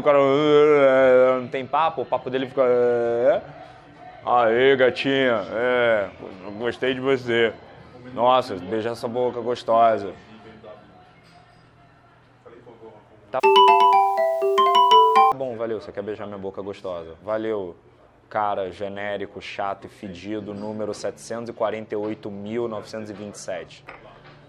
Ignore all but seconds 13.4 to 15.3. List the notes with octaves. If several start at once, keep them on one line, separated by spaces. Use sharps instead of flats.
G4 A5
B5
F5 A5
B5
G5
E5
G4
C6
F5
B5
A4 B5
G5 C6